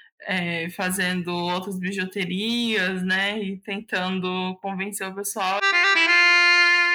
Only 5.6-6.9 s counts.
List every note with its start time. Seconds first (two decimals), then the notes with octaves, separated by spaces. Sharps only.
5.61 G4
5.73 F4
5.84 G4
5.96 E4
6.08 F4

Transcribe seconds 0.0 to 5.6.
é, fazendo outras bijuterias, né? E tentando convencer o pessoal.